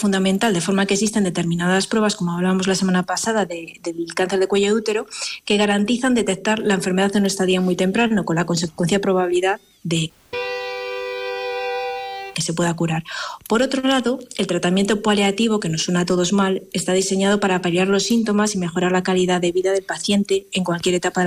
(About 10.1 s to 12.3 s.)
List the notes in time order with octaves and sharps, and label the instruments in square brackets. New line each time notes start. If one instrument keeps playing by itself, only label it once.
[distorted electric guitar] G4 [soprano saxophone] B4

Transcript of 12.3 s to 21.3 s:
que se pueda curar. Por otro lado, el tratamiento paliativo, que nos suena a todos mal, está diseñado para paliar los síntomas y mejorar la calidad de vida del paciente en cualquier etapa de